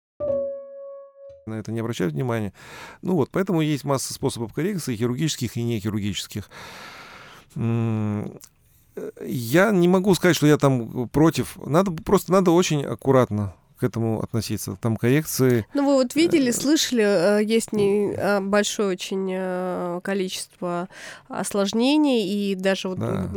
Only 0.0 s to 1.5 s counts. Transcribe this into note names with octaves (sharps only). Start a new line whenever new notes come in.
D5
C#5